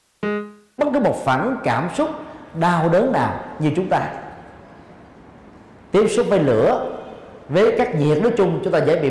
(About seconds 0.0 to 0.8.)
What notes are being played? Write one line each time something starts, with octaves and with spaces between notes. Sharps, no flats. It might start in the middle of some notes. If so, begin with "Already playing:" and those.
G#3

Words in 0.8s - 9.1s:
bất cứ một phản cảm xúc đau đớn nào như chúng ta. Tiếp xúc với lửa, với các nhiệt nói chung, chúng ta dễ bị